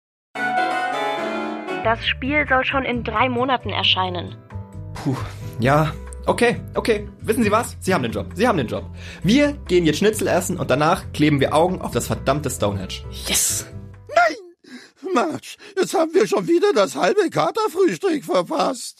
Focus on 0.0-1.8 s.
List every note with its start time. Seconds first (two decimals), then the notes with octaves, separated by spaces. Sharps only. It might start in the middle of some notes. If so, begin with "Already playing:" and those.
0.35 C#3 A3 B3 F#5
0.56 E4 F#4 A#4 C5 F5
0.70 C4 D#5 F#5
0.92 D3 C#4 G#4 A4 D5 E5
1.17 G#2 F#3 G#3 A3 F4
1.67 E3 G3 A3 C#4 F#4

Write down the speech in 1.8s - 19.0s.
Das Spiel soll schon in drei Monaten erscheinen. Puh, ja, Okay, okay. Wissen Sie was? Sie haben den Job. Sie haben den Job. Wir gehen jetzt Schnitzel essen und danach kleben wir Augen auf das verdammte Stonehenge. Yes! Marsch, jetzt haben wir schon wieder das halbe Katerfrühstück verpasst.